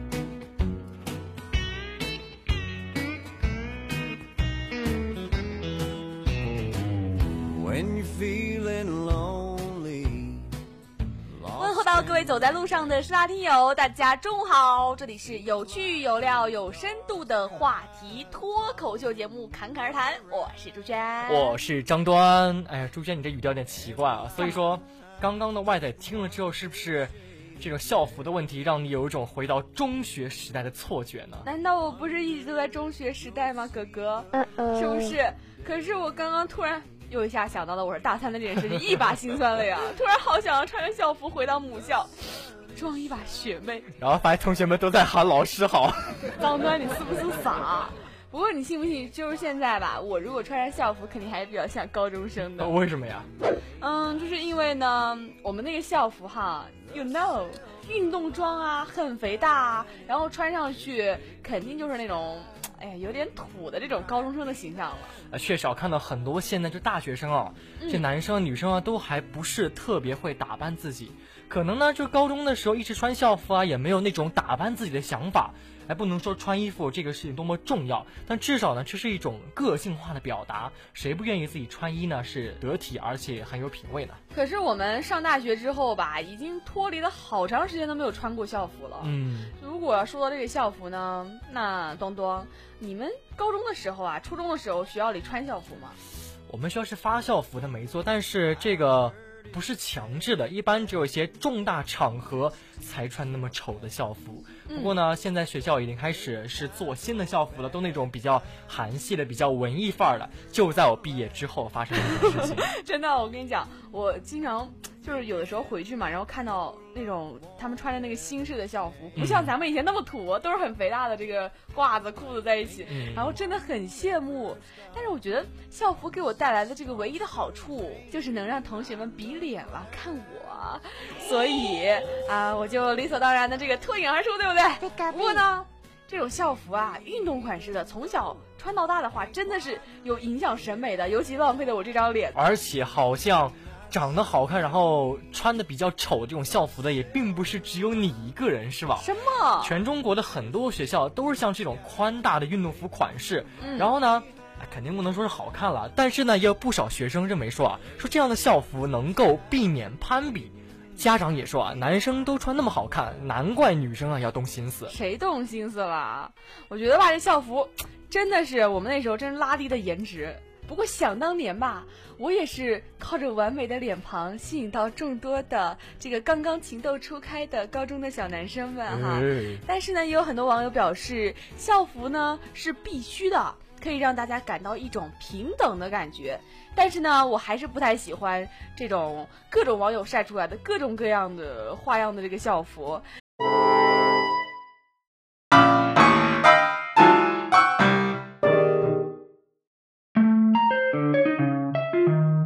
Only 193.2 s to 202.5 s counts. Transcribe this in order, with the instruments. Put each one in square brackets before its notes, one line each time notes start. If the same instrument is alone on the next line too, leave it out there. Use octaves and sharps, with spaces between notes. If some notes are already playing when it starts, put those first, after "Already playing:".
[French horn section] G#2 C3 A4 [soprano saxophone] B5
[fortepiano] A#1 C#3 B5 D6 F6
A1 D#2 A2 G#5 C#6
D#5 F5 G5 B5 E6 F6
E3 F#3 G#3 F4 G#5 A5
F#5 G5 C#6 E6
C2 G3
[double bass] D#3 [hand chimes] B3 G4 G#4 [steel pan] D5
[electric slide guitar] A3
A#5
C5
D3
C#5
D#4
C#3
E5
F4
D#3